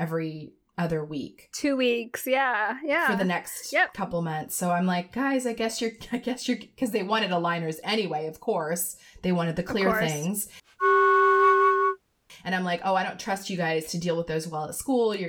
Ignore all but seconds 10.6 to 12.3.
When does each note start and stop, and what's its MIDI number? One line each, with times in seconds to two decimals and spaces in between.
10.80 11.88 67
10.80 11.88 85
10.80 11.88 90